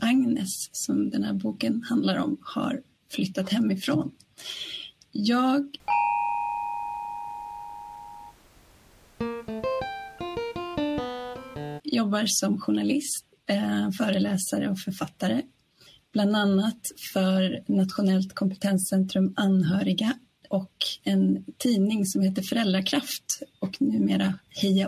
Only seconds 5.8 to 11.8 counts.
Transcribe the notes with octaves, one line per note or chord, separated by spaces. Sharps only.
G#5 A#5 D#7
A#3
A3
C5
G5
F4
A#4
F4
D4
B3
C4
D3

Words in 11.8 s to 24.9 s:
jobbar som journalist, eh, föreläsare och författare bland annat för Nationellt kompetenscentrum anhöriga och en tidning som heter Föräldrakraft och numera Heja